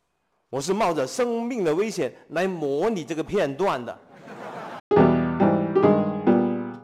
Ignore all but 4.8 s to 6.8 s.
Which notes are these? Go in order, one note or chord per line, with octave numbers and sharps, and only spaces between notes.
G#4
E2 B2 G3 B3 G4
G#2 E3 G3
G4
G2 D#3 G#3 G#4
A#2 G3 B3